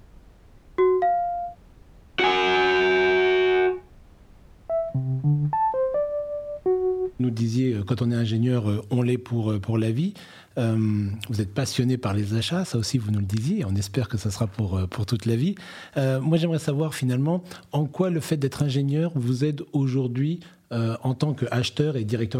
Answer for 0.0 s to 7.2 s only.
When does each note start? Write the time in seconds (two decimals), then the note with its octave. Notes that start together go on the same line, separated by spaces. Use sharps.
0.78 F#4
1.02 F5
2.19 F#4 G#5
4.70 E5
4.95 C3
5.24 D3
5.53 A5
5.74 C5
5.94 D5
6.66 F#4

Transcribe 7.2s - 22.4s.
nous disiez, euh, quand on est ingénieur, on l'est pour, pour la vie. vous êtes passionné par les achats, ça aussi vous nous le disiez, on espère que ça sera pour, pour toute la vie. moi j'aimerais savoir finalement en quoi le fait d'être ingénieur vous aide aujourd'hui en tant qu'acheteur et directeur